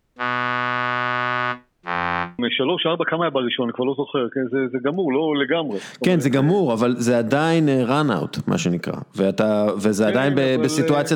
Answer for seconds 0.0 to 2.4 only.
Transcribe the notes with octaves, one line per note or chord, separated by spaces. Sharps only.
B2
F2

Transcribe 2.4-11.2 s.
שלוש, ארבע, כמה היה בראשון? אני כבר לא זוכר, כן, זה, זה גמור, לא לגמרי. כן, זה גמור, אבל זה עדיין אה, run out, מה שנקרא, ואתה, וזה כן, עדיין אבל... בסיטואציה